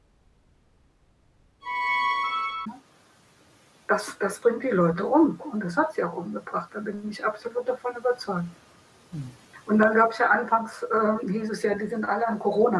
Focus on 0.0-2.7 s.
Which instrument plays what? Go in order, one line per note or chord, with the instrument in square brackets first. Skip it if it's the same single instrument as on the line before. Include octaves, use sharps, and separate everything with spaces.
[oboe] B5 [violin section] C#6
[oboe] E6